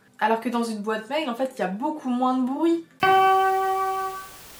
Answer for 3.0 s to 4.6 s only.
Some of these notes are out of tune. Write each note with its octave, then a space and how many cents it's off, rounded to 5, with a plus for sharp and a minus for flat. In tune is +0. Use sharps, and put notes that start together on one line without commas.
G4 -40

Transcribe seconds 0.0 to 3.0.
Alors que dans une boîte mail, en fait, il y a beaucoup moins de bruit.